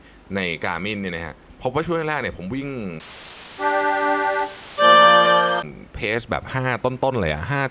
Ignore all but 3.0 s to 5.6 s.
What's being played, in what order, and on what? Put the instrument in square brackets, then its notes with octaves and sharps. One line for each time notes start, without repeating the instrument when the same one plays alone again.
[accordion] D4 G4
[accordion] F3 A#3 G6 [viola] D5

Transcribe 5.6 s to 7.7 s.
เพสแบบ 5 ต้นๆเลยอะ